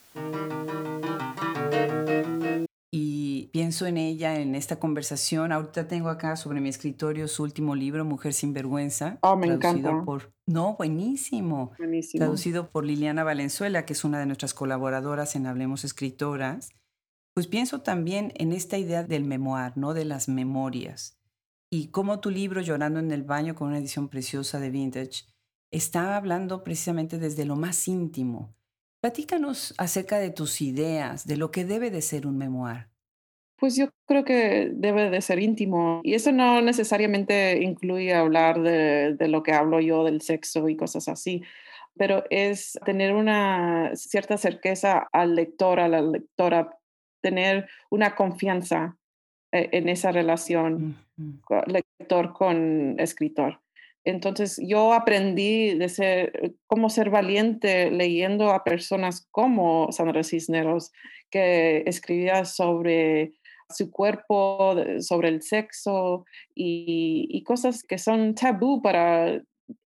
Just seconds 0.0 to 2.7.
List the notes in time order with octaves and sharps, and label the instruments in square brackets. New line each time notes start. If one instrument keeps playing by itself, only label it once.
[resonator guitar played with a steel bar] C3 [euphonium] D#3
[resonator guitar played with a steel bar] E3 G3
C3
E3 G3
C3
E3 G3
C3
E3 G3
[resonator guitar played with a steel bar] B2 [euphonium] D3
[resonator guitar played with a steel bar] F#3 A#3 D#4
[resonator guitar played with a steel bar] B2 [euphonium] D#3
[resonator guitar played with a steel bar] F#3 A#3 D#4
[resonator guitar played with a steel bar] B2 [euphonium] E3
[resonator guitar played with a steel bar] F#3 A#3 D#4